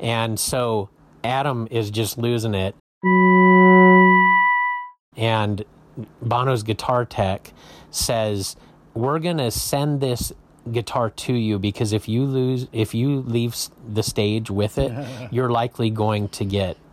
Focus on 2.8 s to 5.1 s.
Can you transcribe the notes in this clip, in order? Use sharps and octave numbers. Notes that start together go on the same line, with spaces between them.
F#3 B5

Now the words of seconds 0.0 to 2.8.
And so Adam is just losing it.